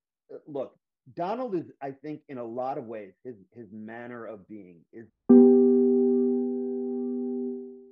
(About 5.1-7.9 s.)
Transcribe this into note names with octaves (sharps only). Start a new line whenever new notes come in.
B3 G4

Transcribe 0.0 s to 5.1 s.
uh, look, Donald is, I think, in a lot of ways, his his manner of being is